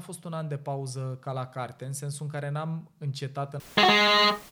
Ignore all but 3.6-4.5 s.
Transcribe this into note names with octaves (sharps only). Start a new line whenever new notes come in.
G#3
F#4
G#3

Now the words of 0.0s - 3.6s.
fost un an de pauză ca la carte, în sensul în care n-am încetat în